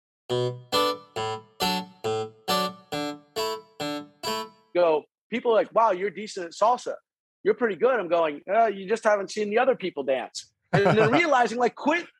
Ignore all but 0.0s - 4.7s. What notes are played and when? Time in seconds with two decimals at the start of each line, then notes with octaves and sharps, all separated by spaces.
0.30 B2
0.73 B3 D4 A4 D5
1.16 A2
1.60 F#3 D4 A4 D5
2.04 A2
2.48 F#3 D4 A4 D5
2.92 D3
3.36 A3 E4
3.80 D3
4.24 A3 E4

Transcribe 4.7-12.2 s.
go, people are like, wow, you're decent at salsa. You're pretty good. I'm going, uh, you just haven't seen the other people dance. And then realizing like quit,